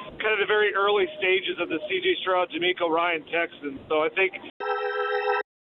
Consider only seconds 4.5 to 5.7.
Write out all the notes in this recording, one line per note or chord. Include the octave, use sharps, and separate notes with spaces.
G#4 B4 G5 A#5 E6